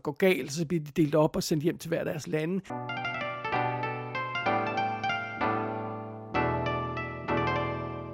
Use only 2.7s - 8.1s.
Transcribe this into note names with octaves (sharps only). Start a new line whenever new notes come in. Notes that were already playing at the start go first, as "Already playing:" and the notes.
Already playing: B2 B3 D4
F5
G5
F5
E5
D5
A4
B2 B3 D4 G4
A4
C5
F5
A2 G3 B3 D4 G5
A5
G5
G5
F5
A2 G3 B3 D4
E2 B2 A3 D4 E5
D5
E5
E2 B2 A3 D4 E5
D5
C5
D5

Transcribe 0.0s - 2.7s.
går galt, så bliver de delt op og sendt hjem til hver deres lande.